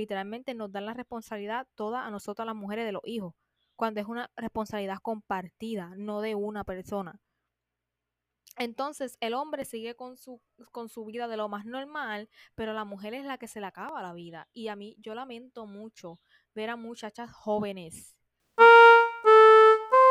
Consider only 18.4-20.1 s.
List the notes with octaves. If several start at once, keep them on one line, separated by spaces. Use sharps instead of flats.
A#4
A4
C5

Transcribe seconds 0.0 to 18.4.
literalmente nos dan la responsabilidad toda a nosotras las mujeres de los hijos, cuando es una responsabilidad compartida, no de una persona. Entonces el hombre sigue con su, con su vida de lo más normal, pero la mujer es la que se le acaba la vida. Y a mí yo lamento mucho ver a muchachas jóvenes,